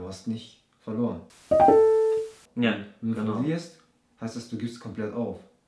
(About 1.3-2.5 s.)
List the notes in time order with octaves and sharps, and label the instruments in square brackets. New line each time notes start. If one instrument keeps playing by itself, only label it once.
[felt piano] D#5
G5
A4